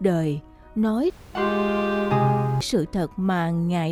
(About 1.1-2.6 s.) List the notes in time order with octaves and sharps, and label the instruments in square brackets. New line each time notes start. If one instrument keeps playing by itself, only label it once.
[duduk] G#3 [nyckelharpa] F4 G4 [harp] F#5 C6
[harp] C3 G#4 D#6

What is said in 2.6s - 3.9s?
sự thật mà Ngài